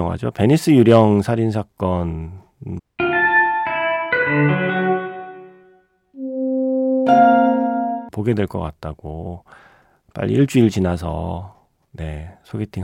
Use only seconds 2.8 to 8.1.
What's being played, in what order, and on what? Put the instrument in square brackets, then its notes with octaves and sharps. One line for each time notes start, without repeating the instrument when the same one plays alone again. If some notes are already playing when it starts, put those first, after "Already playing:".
[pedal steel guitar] F4
A5
E4
B4
D3
F#3
F#4
[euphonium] C4
[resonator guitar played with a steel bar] A#3 F5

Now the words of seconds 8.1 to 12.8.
보게 될것 같다고 빨리 일주일 지나서 네 소개팅